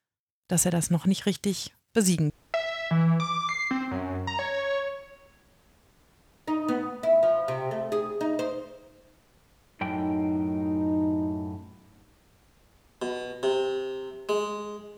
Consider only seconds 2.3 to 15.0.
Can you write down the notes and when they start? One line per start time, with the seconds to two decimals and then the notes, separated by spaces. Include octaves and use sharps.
2.54 E5
2.91 E3
3.20 D6
3.49 C7
3.71 C4
3.91 F#2
4.27 A#5
4.39 C#5
6.48 D#4
6.68 B3
7.03 E4
7.23 F3
7.48 C3
7.71 A3
7.92 G#4
8.21 D#4
8.39 C5
9.81 F#2 A2 D#4 G5
13.02 B2
13.43 C3
14.29 G#3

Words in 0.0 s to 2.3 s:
dass er das noch nicht richtig besiegen